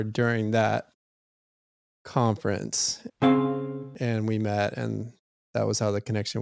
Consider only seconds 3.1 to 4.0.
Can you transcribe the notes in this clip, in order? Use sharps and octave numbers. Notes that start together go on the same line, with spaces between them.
C#3 C4 F5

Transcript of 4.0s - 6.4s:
and we met and that was how the connection